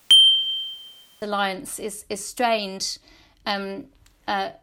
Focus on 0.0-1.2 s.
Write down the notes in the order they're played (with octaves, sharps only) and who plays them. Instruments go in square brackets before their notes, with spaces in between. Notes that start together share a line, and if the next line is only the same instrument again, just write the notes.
[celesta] G7